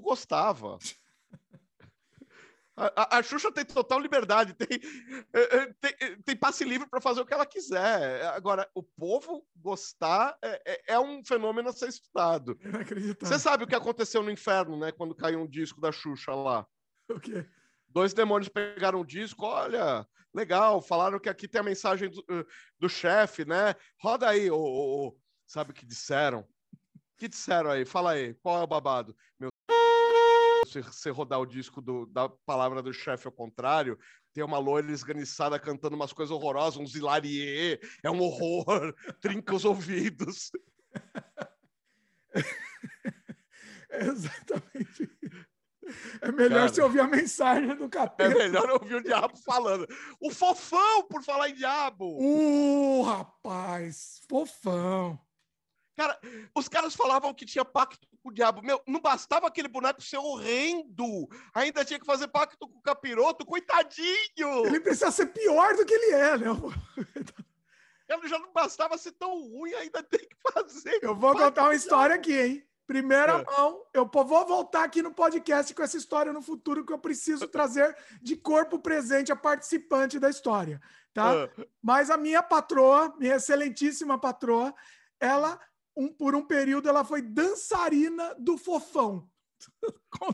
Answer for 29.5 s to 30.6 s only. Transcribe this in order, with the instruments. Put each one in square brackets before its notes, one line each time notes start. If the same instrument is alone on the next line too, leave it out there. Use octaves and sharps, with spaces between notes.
[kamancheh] A#4
A#4